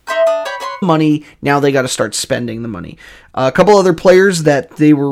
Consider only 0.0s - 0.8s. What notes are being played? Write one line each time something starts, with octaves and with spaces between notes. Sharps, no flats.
D#4 E5 C6 G6
D4 D#6
C#5 D5 G5 B5
B4 C#5 G#5 C6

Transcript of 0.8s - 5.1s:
money now; they got to start spending the money. Uh, a couple other players that they were